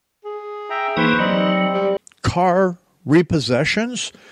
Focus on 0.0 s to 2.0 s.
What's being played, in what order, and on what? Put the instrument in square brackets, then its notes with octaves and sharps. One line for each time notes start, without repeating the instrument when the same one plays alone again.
[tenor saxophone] G#4
[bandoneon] E5 G5 A#5
[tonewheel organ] E3 A#3 D#4 [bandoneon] B4 C5 C#6
[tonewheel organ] F#3 [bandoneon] G3 C4 [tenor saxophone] D#4
[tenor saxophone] G3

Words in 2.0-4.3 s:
car repossessions,